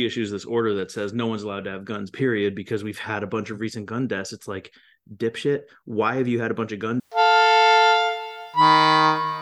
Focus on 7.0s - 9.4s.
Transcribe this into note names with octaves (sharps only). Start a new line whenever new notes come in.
A4 F5
D#3 B5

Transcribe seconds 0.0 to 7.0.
issues this order that says no one's allowed to have guns period because we've had a bunch of recent gun deaths it's like dipshit why have you had a bunch of gun